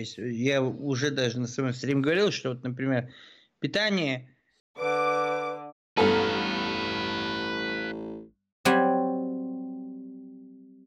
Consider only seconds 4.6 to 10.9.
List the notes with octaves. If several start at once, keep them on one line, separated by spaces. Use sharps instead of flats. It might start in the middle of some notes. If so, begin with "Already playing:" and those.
D3 B4 D6
A1 G2 B3 A4 B4 F5 A#5
F#3 G3 C4 G4 F#5 G#5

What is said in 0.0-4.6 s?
есть, я уже даже на своем стриме говорил, что вот, например, питание